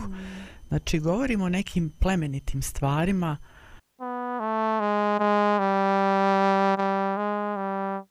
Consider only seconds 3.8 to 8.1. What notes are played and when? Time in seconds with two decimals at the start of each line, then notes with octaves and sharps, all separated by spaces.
4.01 B3
4.40 A3
4.80 G#3
5.19 G#3
5.59 G3
6.78 G3
7.17 G#3
7.56 G3